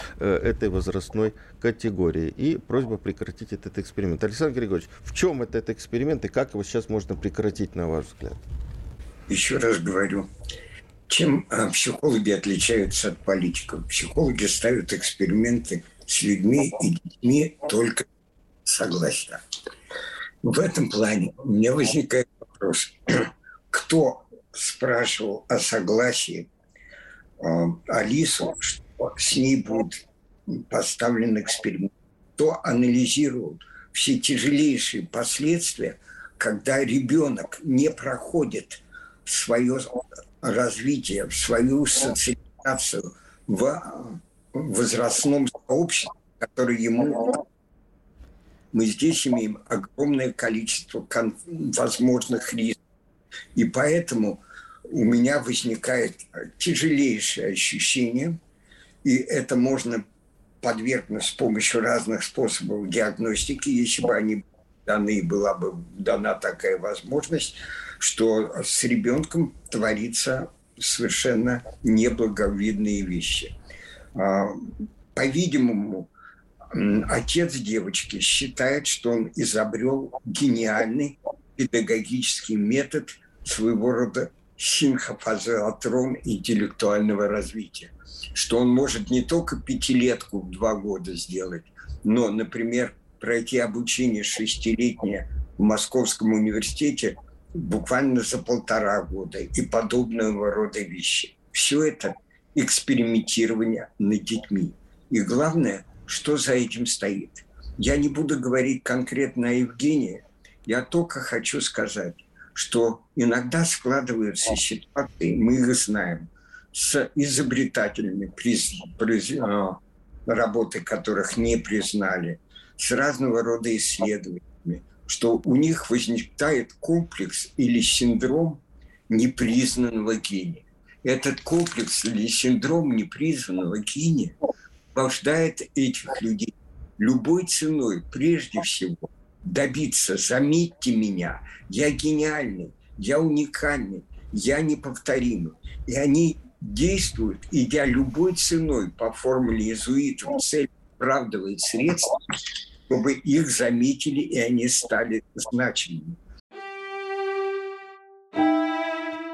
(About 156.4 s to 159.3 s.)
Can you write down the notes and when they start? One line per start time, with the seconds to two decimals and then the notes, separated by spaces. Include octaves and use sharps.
156.55 G4
158.36 D#4 E4 G5